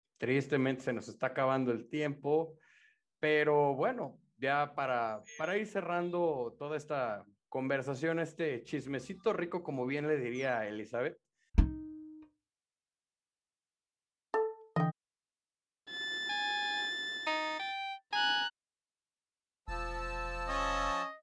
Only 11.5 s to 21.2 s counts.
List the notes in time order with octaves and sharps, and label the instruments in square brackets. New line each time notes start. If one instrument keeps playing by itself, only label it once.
[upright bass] D#4
[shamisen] A4
[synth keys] D3 E3 [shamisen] D#5 G5
[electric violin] A6
[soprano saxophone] G#5
D#4
G5
[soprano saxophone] G#5 [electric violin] A#5 F#6
[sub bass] E1 [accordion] F3 A5 E6
[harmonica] C#4 [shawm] D#5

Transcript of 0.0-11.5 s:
Tristemente se nos está acabando el tiempo. Pero bueno, ya para, para ir cerrando toda esta conversación, este chismecito rico, como bien le diría Elizabeth,